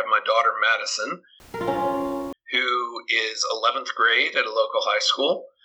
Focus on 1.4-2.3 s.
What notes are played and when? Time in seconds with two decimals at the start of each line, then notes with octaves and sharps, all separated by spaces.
1.54 A#4
1.61 F4
1.67 C#4